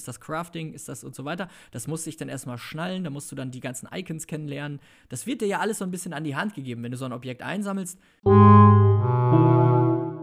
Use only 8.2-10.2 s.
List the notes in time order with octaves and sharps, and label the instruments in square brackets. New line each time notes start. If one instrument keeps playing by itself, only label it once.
[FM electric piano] G#2 G4 [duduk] G#3
[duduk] B2
[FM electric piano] D#3 E4